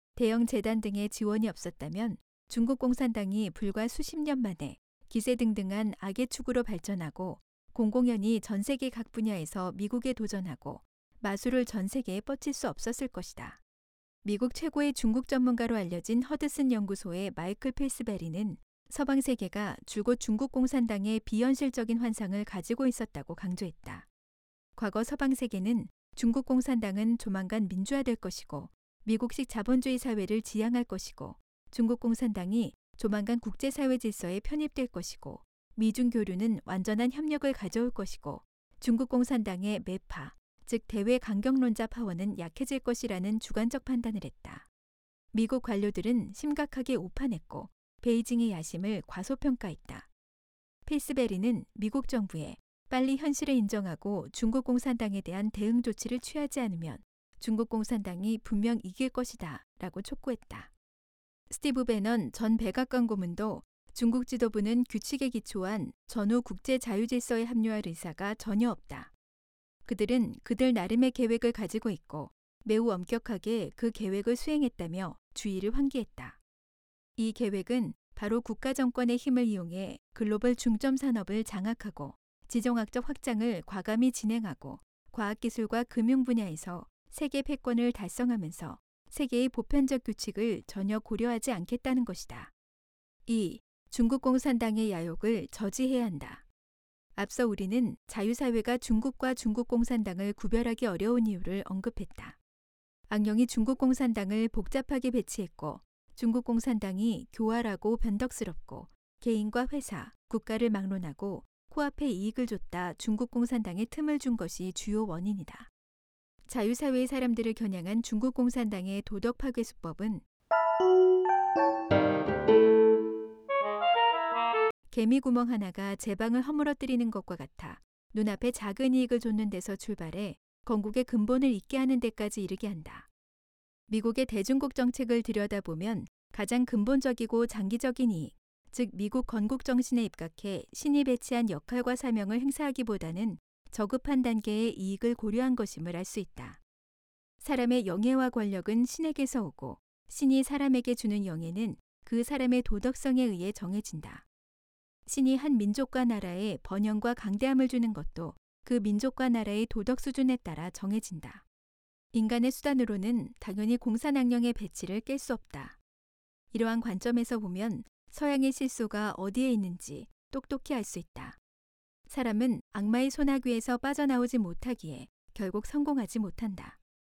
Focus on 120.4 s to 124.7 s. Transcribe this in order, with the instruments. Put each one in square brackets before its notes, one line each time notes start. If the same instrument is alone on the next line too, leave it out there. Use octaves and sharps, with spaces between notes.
[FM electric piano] E5 A5 B5 F6
F#4
G5 A5
E4 C#5 G5 A5
[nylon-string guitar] C3 D#3 G3 D#4 F5
D2 G4
A3 E4 A4
[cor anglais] C#5
G#3
F5
A#4
E4
A#3
A4